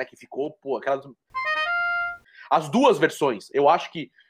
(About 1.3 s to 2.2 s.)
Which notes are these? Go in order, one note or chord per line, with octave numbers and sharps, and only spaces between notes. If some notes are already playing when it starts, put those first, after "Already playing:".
C6
D#5
D#5
F5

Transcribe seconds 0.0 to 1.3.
Que ficou, pô, aquelas.